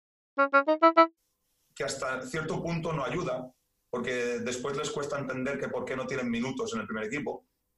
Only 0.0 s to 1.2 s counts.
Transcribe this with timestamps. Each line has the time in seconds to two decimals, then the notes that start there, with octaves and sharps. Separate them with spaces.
0.38 C#4
0.53 C#4
0.68 D#4
0.82 E4
0.97 E4